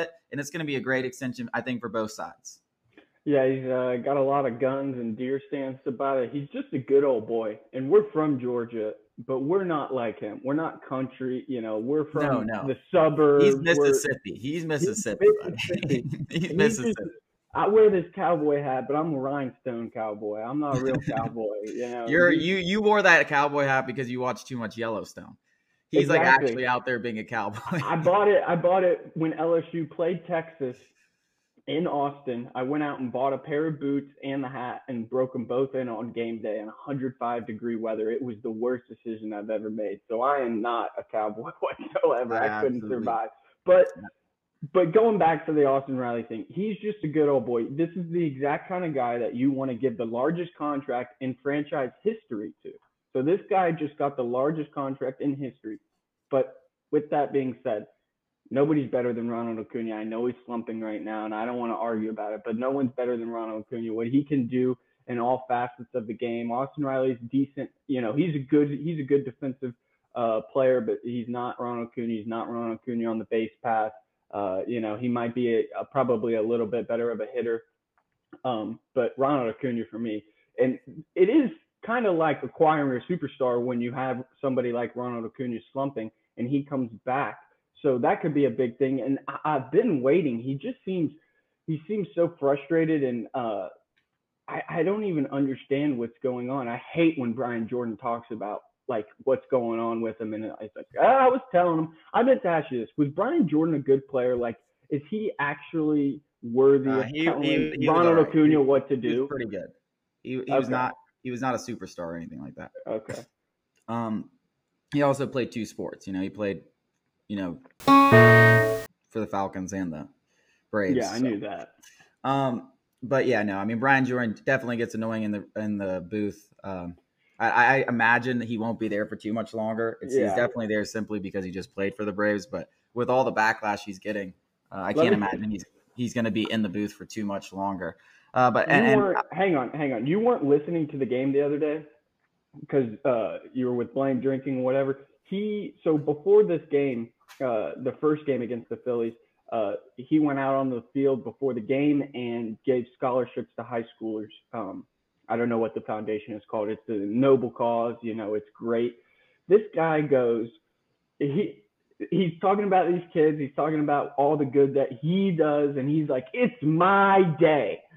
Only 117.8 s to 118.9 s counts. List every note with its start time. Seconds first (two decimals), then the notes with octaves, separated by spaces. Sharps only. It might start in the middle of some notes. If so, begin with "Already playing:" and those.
117.87 C#4
118.12 A#2 D#4 A4 E5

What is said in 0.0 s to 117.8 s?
it. And it's going to be a great extension, I think, for both sides. Yeah, he's uh, got a lot of guns and deer stands about it. He's just a good old boy, and we're from Georgia, but we're not like him. We're not country, you know. We're from no, no. the suburbs. He's Mississippi. He's Mississippi. He's Mississippi. he's Mississippi. I wear this cowboy hat, but I'm a rhinestone cowboy. I'm not a real cowboy. You know, you're you you wore that cowboy hat because you watched too much Yellowstone. He's exactly. like actually out there being a cowboy. I bought it. I bought it when LSU played Texas in Austin. I went out and bought a pair of boots and the hat and broke them both in on game day in 105 degree weather. It was the worst decision I've ever made. So I am not a cowboy whatsoever. I, I couldn't survive. But but going back to the Austin Riley thing, he's just a good old boy. This is the exact kind of guy that you want to give the largest contract in franchise history to. So this guy just got the largest contract in history. But with that being said, nobody's better than Ronald Acuna. I know he's slumping right now, and I don't want to argue about it, but no one's better than Ronald Acuna. What he can do in all facets of the game. Austin Riley's decent. You know, he's a good he's a good defensive uh, player, but he's not Ronald Acuna. He's not Ronald Acuna on the base path. Uh, you know, he might be a, a, probably a little bit better of a hitter. Um, but Ronald Acuna for me, and it is kind of like acquiring a superstar when you have somebody like Ronald Acuna slumping and he comes back. So that could be a big thing. And I, have been waiting. He just seems he seems so frustrated and uh, I, I don't even understand what's going on. I hate when Brian Jordan talks about like what's going on with him. And it's like, oh, I was telling him, I meant to ask you this: Was Brian Jordan a good player? Like, is he actually worthy uh, of he, telling he, he Ronald right. Acuna what to do? pretty good. He, he okay. was not he was not a superstar or anything like that. Okay. Um, he also played two sports. You know, he played, you know,